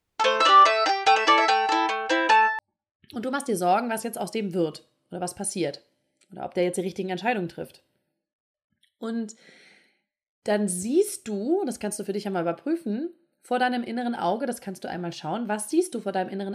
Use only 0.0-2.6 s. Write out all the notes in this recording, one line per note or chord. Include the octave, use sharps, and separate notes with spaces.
A4
A3 C5
E5
D4 G4 D5
A3 E5
D4 G4 G5
A3 G5
E5
E4 A4 D5
E5
A3 G5
E4 A4
A3
C4 E4
A3 A5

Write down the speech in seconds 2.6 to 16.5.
Und du machst dir Sorgen, was jetzt aus dem wird oder was passiert. Oder ob der jetzt die richtigen Entscheidungen trifft. Und dann siehst du, das kannst du für dich einmal überprüfen, vor deinem inneren Auge, das kannst du einmal schauen, was siehst du vor deinem inneren